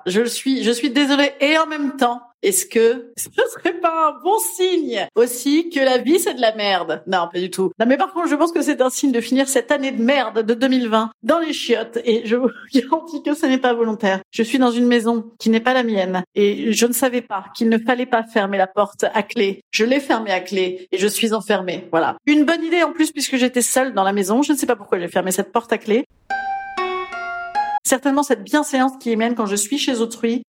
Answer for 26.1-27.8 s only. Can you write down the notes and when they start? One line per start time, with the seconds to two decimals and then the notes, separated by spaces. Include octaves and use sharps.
26.30 G5
26.77 F#4
27.12 F5
27.55 G#5